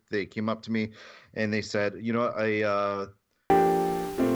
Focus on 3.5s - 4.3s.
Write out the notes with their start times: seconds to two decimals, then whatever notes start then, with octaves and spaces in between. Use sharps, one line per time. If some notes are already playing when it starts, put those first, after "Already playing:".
Already playing: F3 A#3 D4 G4 A4 G5
4.18 A#2 A3 C4